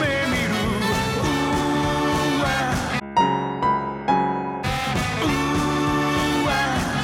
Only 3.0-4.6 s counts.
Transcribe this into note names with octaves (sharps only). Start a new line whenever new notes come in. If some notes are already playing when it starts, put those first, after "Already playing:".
Already playing: C#2
C#3 F#3 A#5
C#2 B5
C#3 F#3 G#5